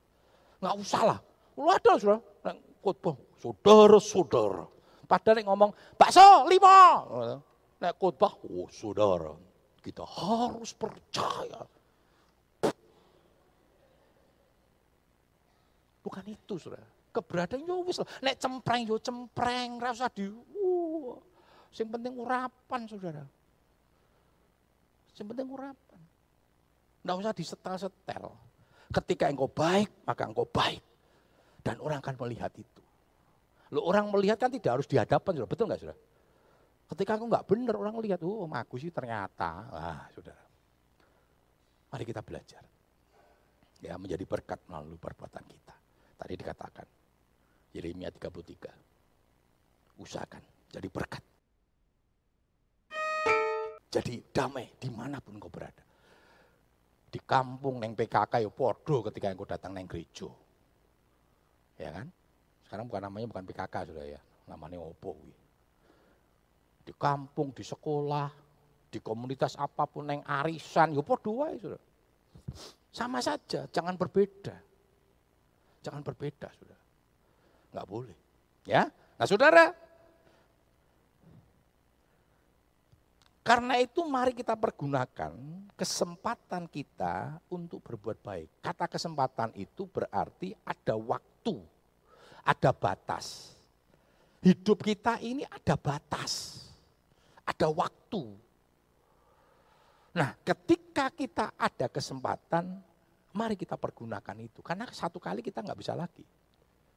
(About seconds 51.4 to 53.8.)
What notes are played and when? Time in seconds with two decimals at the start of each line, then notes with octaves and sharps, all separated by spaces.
52.92 D#5
53.26 A4 E6 D7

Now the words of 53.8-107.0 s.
jadi damai di mana pun kau berada. Di kampung neng PKK ya podo ketika engkau datang neng gereja. Ya kan? Sekarang bukan namanya bukan PKK sudah ya, namanya opo. Di kampung, di sekolah, di komunitas apa pun neng arisan, ya podo wae sudah. Sama saja, jangan berbeda. Jangan berbeda, sudah. Enggak boleh. Ya. Nah, Saudara, Karena itu mari kita pergunakan kesempatan kita untuk berbuat baik. Kata kesempatan itu berarti ada waktu, ada batas. Hidup kita ini ada batas, ada waktu. Nah ketika kita ada kesempatan, mari kita pergunakan itu. Karena satu kali kita nggak bisa lagi.